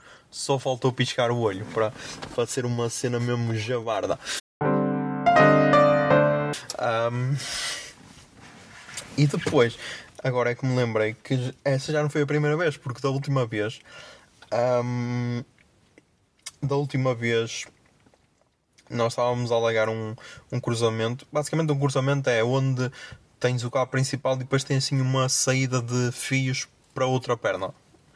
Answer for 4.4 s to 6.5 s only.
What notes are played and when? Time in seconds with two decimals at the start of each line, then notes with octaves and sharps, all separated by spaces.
4.61 D3 G3 C4
5.26 F5
5.36 D3 G3 C4 D#5
5.73 D5
6.10 D3 A3 D4 C5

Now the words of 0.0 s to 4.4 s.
só faltou piscar o olho para, para ser uma cena mesmo jabarda.